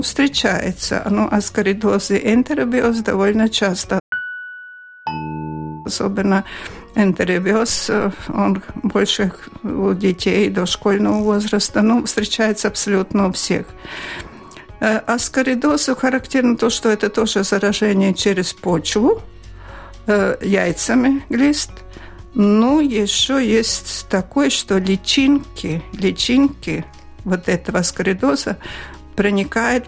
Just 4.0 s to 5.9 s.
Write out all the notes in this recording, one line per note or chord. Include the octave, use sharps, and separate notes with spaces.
F#6
D#2 A5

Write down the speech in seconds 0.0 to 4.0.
встречается. Ну, аскоридоз и энтеробиоз довольно часто,